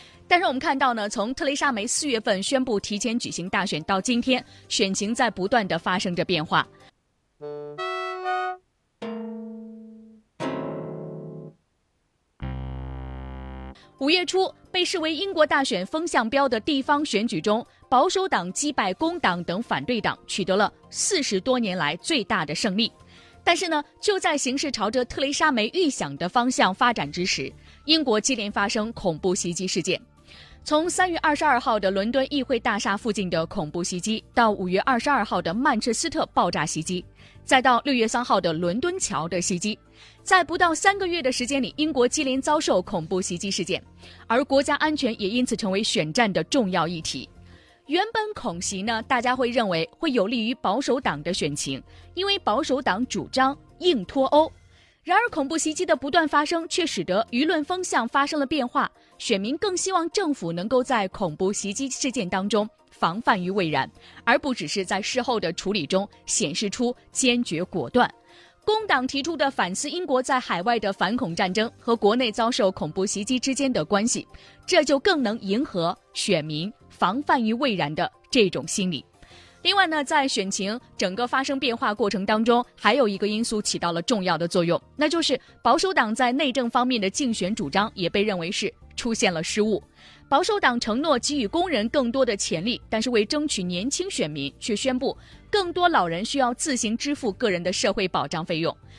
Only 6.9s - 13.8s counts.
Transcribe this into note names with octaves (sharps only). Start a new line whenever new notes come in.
D3
F#4 E5
D#5 F#5
A3 A#4 C6
D#3 E3 F#3 A3 C4 C#4
C2